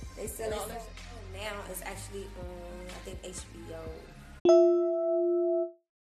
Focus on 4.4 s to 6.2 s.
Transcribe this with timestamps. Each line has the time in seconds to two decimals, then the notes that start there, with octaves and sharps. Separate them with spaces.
4.45 F4 E5